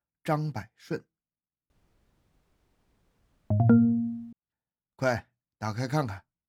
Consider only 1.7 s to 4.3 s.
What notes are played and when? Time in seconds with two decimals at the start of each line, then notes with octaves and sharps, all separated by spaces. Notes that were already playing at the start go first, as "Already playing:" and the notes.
3.50 G#2
3.60 A#2
3.69 A#3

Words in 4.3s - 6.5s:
快打开看看！